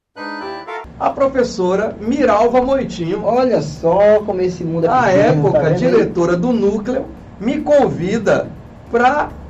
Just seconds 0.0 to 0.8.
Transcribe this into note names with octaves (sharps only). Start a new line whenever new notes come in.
G#2 D4 D#4 B4 F#6
D#2 E4 G4 D5 E5 F#6
F4 F#4 A4 A#4 E5 F5